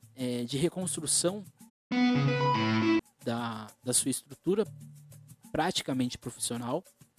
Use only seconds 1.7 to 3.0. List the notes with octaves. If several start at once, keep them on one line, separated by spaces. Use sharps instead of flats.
B3
C#3
B4
B5
A2
E4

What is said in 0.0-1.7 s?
é, de reconstrução